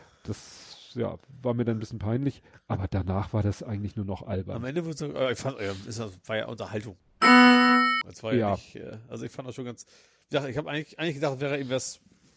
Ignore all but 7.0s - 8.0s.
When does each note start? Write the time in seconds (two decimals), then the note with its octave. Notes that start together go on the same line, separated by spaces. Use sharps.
7.22 B3 E6 A#6 C#7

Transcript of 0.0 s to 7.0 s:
Das, ja, war mir dann ein bisschen peinlich. Aber danach war das eigentlich nur noch albern. Am Ende wird so, äh, ich fand, äh, ist das war ja Unterhaltung.